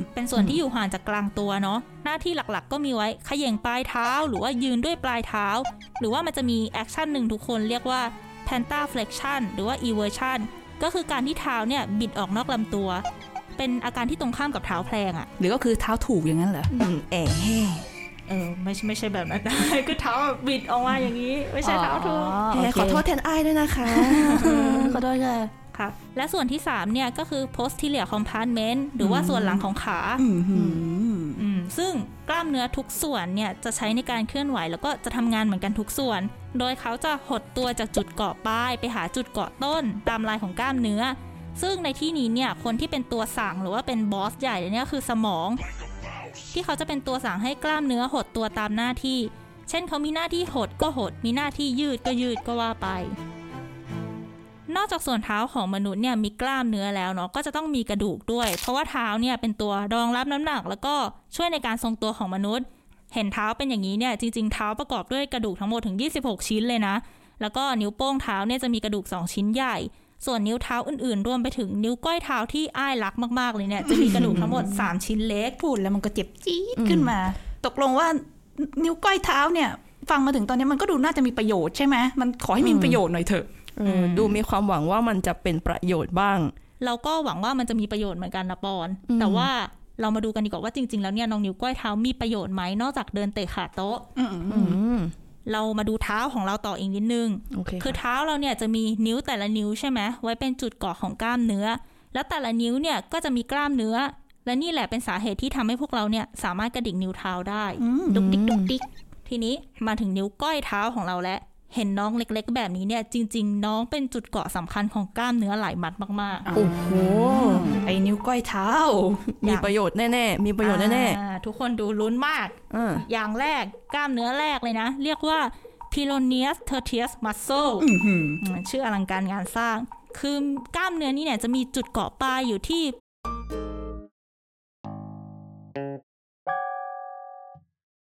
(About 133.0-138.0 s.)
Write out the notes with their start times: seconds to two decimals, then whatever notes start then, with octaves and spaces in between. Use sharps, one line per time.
133.25 A1 A#3 D6
133.50 D2 G#3 D#4 A4 C5
134.84 G#1
135.76 C#3
136.47 C#5 F#5 G5 D6 G#6